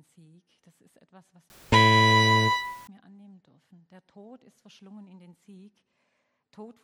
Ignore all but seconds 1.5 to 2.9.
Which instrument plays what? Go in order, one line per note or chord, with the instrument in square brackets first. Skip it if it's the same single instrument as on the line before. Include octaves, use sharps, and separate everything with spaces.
[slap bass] A2 [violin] B5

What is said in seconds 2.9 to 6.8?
wir annehmen dürfen. Der Tod ist verschlungen in den Sieg. Tod,